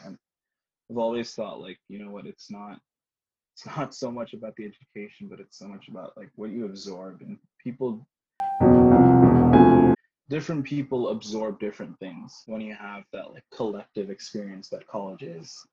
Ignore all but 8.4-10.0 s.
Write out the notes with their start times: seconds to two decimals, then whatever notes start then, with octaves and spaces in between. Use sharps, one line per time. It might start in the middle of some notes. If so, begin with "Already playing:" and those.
Already playing: G5
8.60 F#1 E2 B2 F#3
8.91 C2 C3 F3
9.22 E1 E2 B2
9.53 D2 C3 F3 G#5